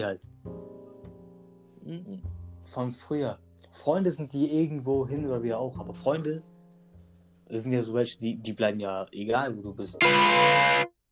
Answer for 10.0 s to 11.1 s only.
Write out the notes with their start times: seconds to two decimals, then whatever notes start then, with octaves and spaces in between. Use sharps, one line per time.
10.03 F4 B4